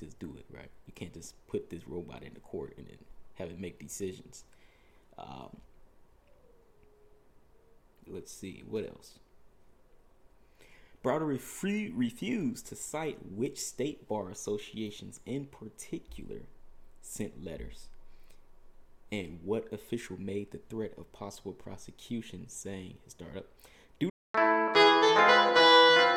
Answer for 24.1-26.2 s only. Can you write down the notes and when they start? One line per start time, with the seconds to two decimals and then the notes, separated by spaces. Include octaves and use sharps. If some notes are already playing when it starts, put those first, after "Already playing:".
24.34 A3 E4
24.75 E3 G#4
25.03 A4
25.16 G#3 C4 F4
25.28 B4
25.56 E3 B4
25.96 C4 F4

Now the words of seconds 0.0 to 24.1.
just do it, right? You can't just put this robot in the court and then have it make decisions. Um, let's see, what else? Browder refu- refused to cite which state bar associations in particular sent letters and what official made the threat of possible prosecution, saying his startup do